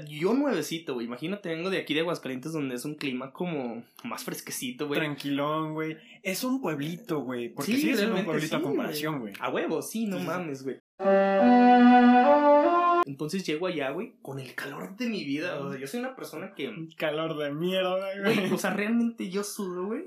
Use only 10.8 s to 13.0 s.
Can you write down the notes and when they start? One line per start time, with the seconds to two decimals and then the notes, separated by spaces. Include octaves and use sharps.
11.02 G3
11.42 B3
12.24 D4
12.64 F4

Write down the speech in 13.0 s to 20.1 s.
Entonces llego allá, güey, con el calor de mi vida. O sea, yo soy una persona que. Calor de mierda, güey. o sea, realmente yo sudo, güey.